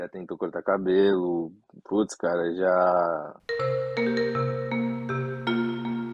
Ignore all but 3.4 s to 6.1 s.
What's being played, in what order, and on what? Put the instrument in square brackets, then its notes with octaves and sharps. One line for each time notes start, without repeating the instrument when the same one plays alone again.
[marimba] A#4
C3 C5
A#3 A#4
G4
A#4
C3
A#3
C3 G4
A#3 F4
A#3